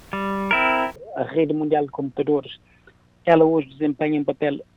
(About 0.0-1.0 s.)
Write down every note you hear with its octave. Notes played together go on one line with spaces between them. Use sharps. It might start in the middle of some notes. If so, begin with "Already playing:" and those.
G3
C4 E4 A#4